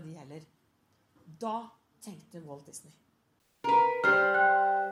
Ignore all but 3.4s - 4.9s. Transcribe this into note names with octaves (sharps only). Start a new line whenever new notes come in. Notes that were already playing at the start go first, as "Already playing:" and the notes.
A#4 B4
G3 C5 F6
G5 F#6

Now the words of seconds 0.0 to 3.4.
de heller. Da tenkte Walt Disney